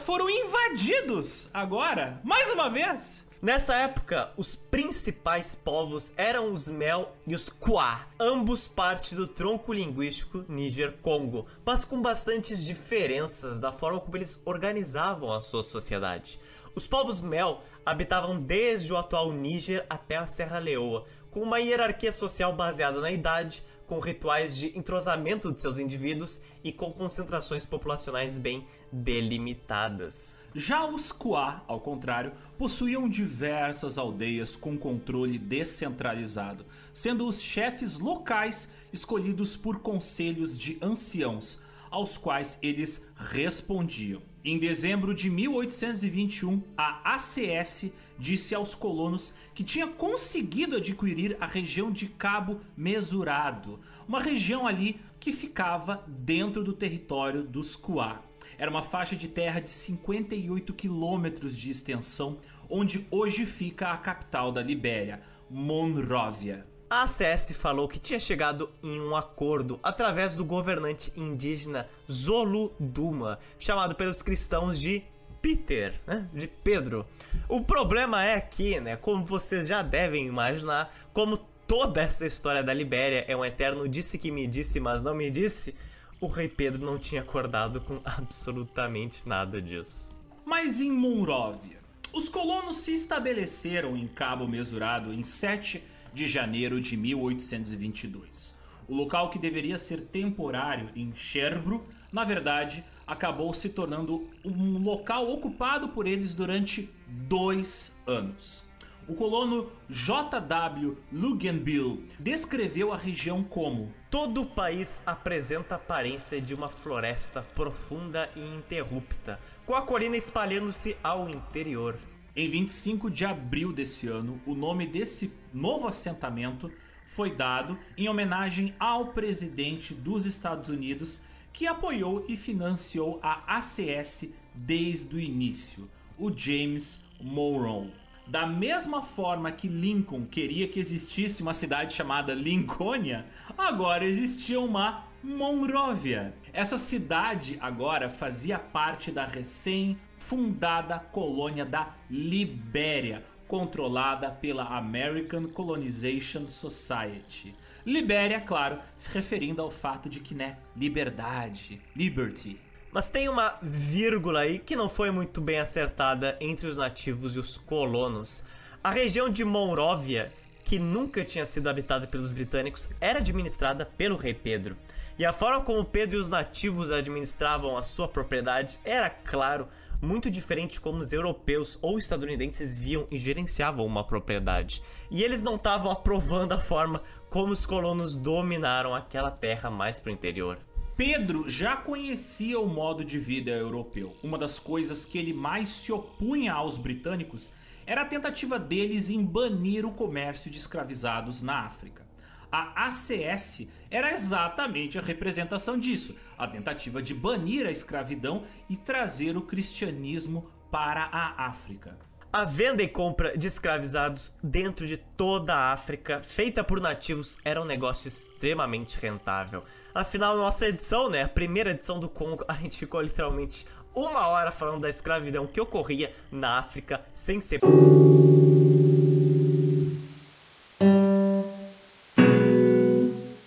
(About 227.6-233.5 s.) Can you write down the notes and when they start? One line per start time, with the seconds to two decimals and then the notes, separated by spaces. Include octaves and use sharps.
227.63 D3 E3 C#4 D4 F#4 G4
230.81 G3
232.18 B2 F#3 G#3 B3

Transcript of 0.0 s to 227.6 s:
foram invadidos agora, mais uma vez. Nessa época, os principais povos eram os Mel e os Kwa, ambos parte do tronco linguístico Níger-Congo, mas com bastantes diferenças da forma como eles organizavam a sua sociedade. Os povos Mel habitavam desde o atual Níger até a Serra Leoa, com uma hierarquia social baseada na idade, com rituais de entrosamento de seus indivíduos e com concentrações populacionais bem delimitadas. Já os Kwa, ao contrário, possuíam diversas aldeias com controle descentralizado, sendo os chefes locais escolhidos por conselhos de anciãos, aos quais eles respondiam. Em dezembro de 1821, a ACS disse aos colonos que tinha conseguido adquirir a região de Cabo Mesurado, uma região ali que ficava dentro do território dos Kuá. Era uma faixa de terra de 58 quilômetros de extensão, onde hoje fica a capital da Libéria, Monróvia. A ACS falou que tinha chegado em um acordo através do governante indígena Zolu Duma, chamado pelos cristãos de Peter, né? de Pedro. O problema é que, né, como vocês já devem imaginar, como toda essa história da Libéria é um eterno disse que me disse, mas não me disse, o rei Pedro não tinha acordado com absolutamente nada disso. Mas em Monróvia, os colonos se estabeleceram em Cabo Mesurado em 7 de janeiro de 1822. O local que deveria ser temporário em Sherbro, na verdade, acabou se tornando um local ocupado por eles durante dois anos. O colono J.W. Luganville descreveu a região como Todo o país apresenta a aparência de uma floresta profunda e interrupta, com a colina espalhando-se ao interior. Em 25 de abril desse ano, o nome desse novo assentamento foi dado em homenagem ao presidente dos Estados Unidos que apoiou e financiou a ACS desde o início, o James Monroe. Da mesma forma que Lincoln queria que existisse uma cidade chamada Lincolnia, agora existia uma Monróvia. Essa cidade agora fazia parte da recém fundada colônia da Libéria, controlada pela American Colonization Society. Libéria, claro, se referindo ao fato de que, né, liberdade, liberty. Mas tem uma vírgula aí que não foi muito bem acertada entre os nativos e os colonos. A região de Monróvia, que nunca tinha sido habitada pelos britânicos, era administrada pelo rei Pedro. E a forma como Pedro e os nativos administravam a sua propriedade era, claro, muito diferente como os europeus ou estadunidenses viam e gerenciavam uma propriedade. E eles não estavam aprovando a forma como os colonos dominaram aquela terra mais para o interior. Pedro já conhecia o modo de vida europeu. Uma das coisas que ele mais se opunha aos britânicos era a tentativa deles em banir o comércio de escravizados na África. A ACS era exatamente a representação disso, a tentativa de banir a escravidão e trazer o cristianismo para a África. A venda e compra de escravizados dentro de toda a África, feita por nativos, era um negócio extremamente rentável. Afinal, nossa edição, né, a primeira edição do Congo, a gente ficou literalmente uma hora falando da escravidão que ocorria na África sem ser